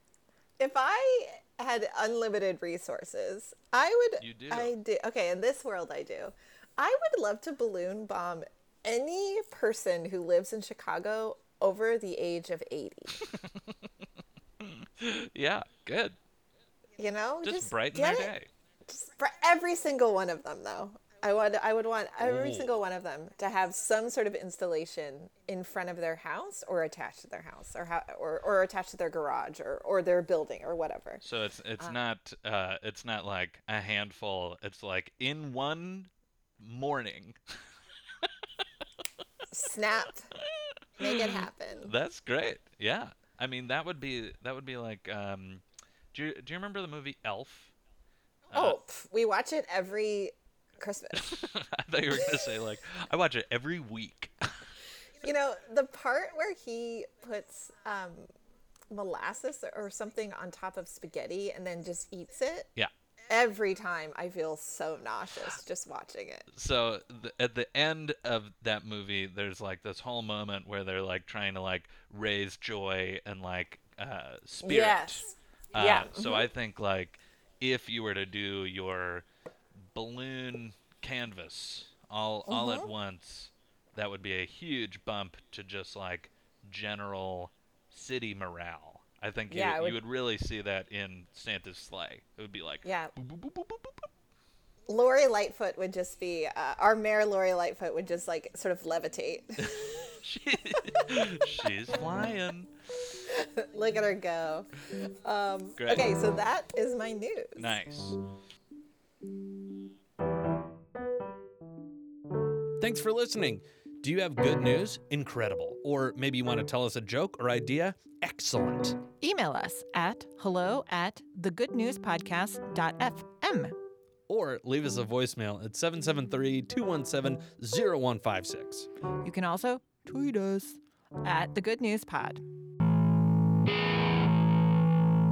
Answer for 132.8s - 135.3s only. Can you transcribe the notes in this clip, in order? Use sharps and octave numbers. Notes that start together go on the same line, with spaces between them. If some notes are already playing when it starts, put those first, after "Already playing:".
Already playing: A2 E3
A2 E3 G#4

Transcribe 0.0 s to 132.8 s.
If I had unlimited resources, I would. You do. I do. Okay, in this world, I do. I would love to balloon bomb any person who lives in Chicago over the age of 80. yeah, good. You know? Just, brighten their day. it. Just for every single one of them, though. I would, I would want every Ooh. single one of them to have some sort of installation in front of their house or attached to their house or how, or, or attached to their garage or, or their building or whatever. So it's it's not uh it's not like a handful. It's like in one morning. Snap. Make it happen. That's great. Yeah. I mean that would be that would be like um do you, do you remember the movie Elf? Oh, pff, we watch it every Christmas. I thought you were gonna say like I watch it every week. You know, the part where he puts um, molasses or something on top of spaghetti and then just eats it. yeah. Every time I feel so nauseous just watching it. so th- at the end of that movie there's like this whole moment where they're like trying to like raise joy and like uh spirit Yes. Uh, Yeah, so i think like if you were to do your balloon canvas all all Mm-hmm. at once that would be a huge bump to just like general city morale i think Yeah, you, it you would- would really see that in santa's sleigh it would be like Yeah. boop, boop, boop. Lori Lightfoot would just be, uh, our mayor Lori Lightfoot would just like sort of levitate. She, she's flying. Look at her go. Um, Great. okay, so that is my news. Nice. Thanks for listening. Do you have good news? Incredible. Or maybe you want to tell us a joke or idea? Excellent. Email us at hello at thegoodnewspodcast.fm. Or leave us a voicemail at 773 217 0156. You can also tweet us at the Good News Pod.